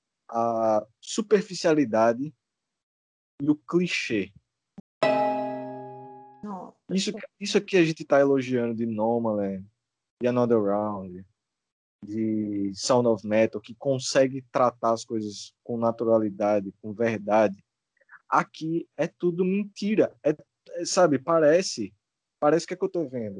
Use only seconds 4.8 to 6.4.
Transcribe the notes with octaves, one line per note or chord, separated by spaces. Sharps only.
C3 A3 D#5 E5 G#5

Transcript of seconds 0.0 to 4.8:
a superficialidade e o clichê.